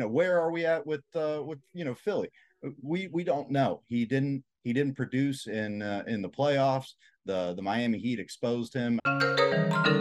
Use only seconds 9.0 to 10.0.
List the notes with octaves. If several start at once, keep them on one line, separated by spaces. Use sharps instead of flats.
C#3 C#4 F5
A#4 C5 E6 F6 G6
G#4 A#4 B4 C#5 A#5 D#6
D#3 E3 G3
A#5 C6 F6
D3 G3 C#4 D#4 A4 A#4